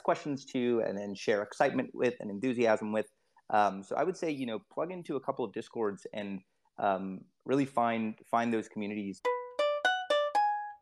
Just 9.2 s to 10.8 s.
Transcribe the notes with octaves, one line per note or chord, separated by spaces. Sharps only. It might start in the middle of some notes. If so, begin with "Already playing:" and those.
B4
D5
F#5
D5
G#5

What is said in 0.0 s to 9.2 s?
questions to and then share excitement with and enthusiasm with. Um, so I would say, you know, plug into a couple of Discords and um, really find find those communities